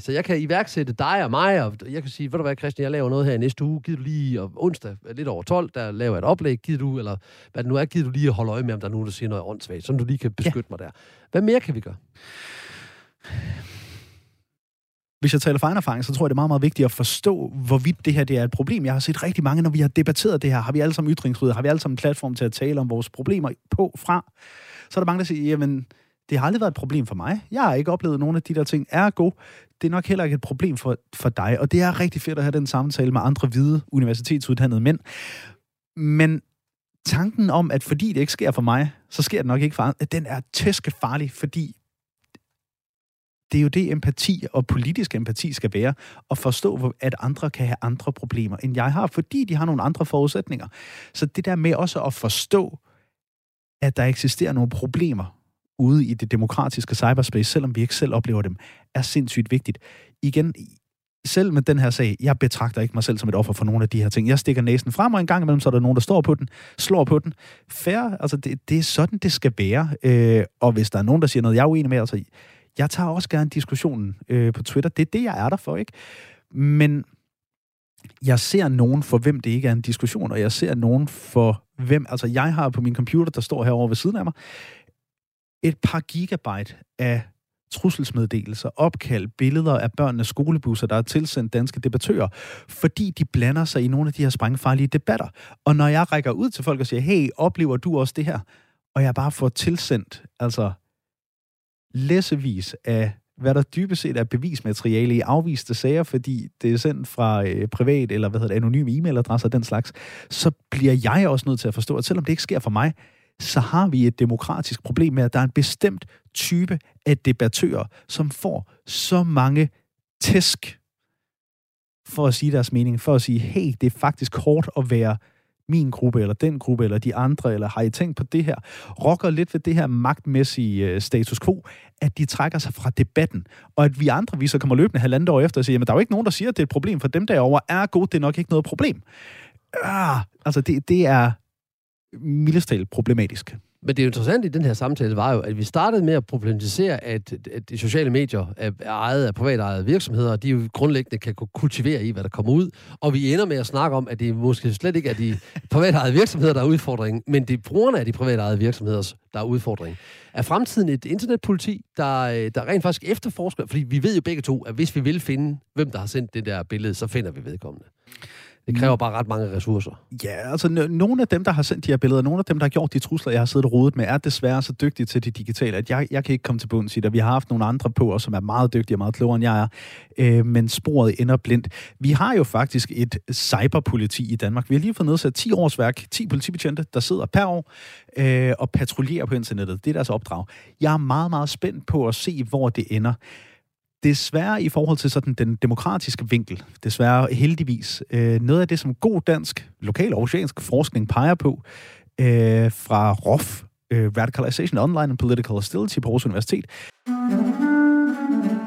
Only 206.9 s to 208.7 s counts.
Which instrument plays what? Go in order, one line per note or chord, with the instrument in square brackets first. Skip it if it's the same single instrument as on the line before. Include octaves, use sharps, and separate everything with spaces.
[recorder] B3
G3
A3
B3
C#4
D4
B3
C#4
A3
G3
A3